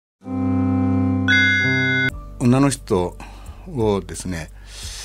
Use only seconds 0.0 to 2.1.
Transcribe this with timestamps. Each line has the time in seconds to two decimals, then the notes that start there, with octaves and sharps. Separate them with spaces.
0.25 G2 C4
1.28 F#6 G#6 C7
1.61 C3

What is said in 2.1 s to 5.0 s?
女の人をですね